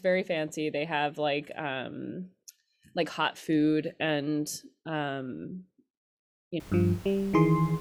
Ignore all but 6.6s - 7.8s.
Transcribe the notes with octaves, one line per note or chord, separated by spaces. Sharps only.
G2 F3
G3
D#3 E3 G#4 C6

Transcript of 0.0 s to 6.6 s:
very fancy. They have like um like hot food and um you